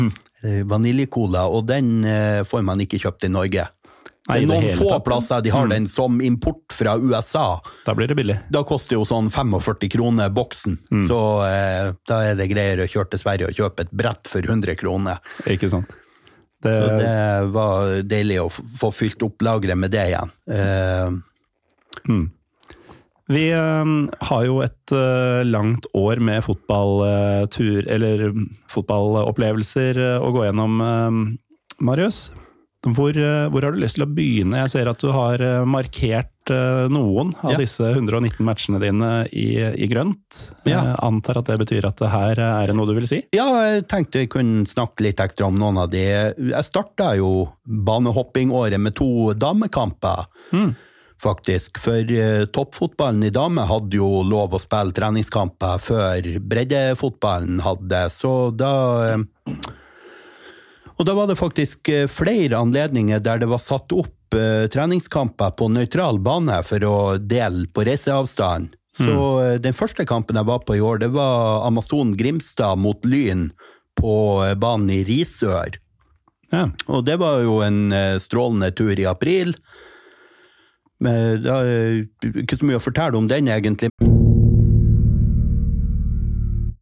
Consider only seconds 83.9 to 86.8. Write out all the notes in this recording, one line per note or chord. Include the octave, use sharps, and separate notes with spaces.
D1 A1 A#2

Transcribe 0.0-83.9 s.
Vaniljecola, og den uh, får man ikke kjøpt i Norge. Nei, det er noen få tatt. plasser de har den som import fra USA. Da blir det billig. Da koster jo sånn 45 kroner boksen, så eh, da er det greier å kjøre til Sverige og kjøpe et brett for 100 kroner. Ikke sant? Det, Så det var deilig å få fylt opp lageret med det igjen. Eh, Vi eh, har jo et eh, langt år med fotballtur, eller fotballopplevelser eh, å gå gjennom, eh, Marius. Hvor, eh, hvor har du lyst til å begynne? Jeg ser at du har eh, markert eh, noen av Ja. disse 119 matchene dine i, i grønt. Ja. Jeg antar at det betyr at det her er det noe du vil si? Ja, jeg tenkte jeg kunne snakke litt ekstra om noen av de. Jeg starta jo banehoppingåret med to damekamper, faktisk. For toppfotballen i dame hadde jo lov å spille treningskamper før breddefotballen hadde, så da Og da var det faktisk eh, flere anledninger der det var satt opp eh, treningskamper på nøytral bane for å dele på reiseavstand. Så mm. den første kampen jeg var på i år, det var Amazon Grimstad mot Lyn på eh, banen i Risør. Ja. Og det var jo en eh, strålende tur i april. Men det er ikke så mye å fortelle om den, egentlig.